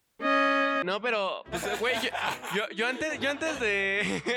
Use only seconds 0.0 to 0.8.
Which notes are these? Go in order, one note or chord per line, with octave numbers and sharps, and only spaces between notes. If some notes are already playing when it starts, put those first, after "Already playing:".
C#4 D#5